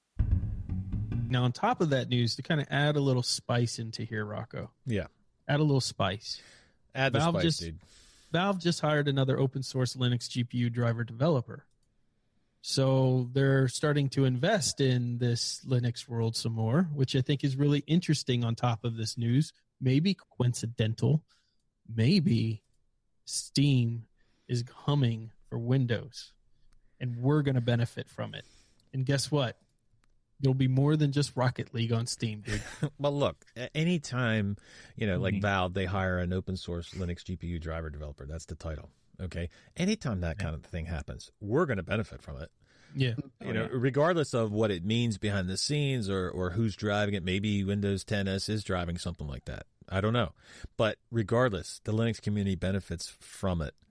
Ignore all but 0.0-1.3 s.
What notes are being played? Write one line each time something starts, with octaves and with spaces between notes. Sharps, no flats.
G#2
F#2
G#2
F#2
G#2
A#2